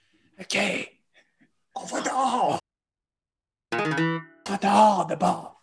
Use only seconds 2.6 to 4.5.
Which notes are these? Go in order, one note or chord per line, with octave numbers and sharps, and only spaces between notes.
A#2
G#3
D#3
C#3
E3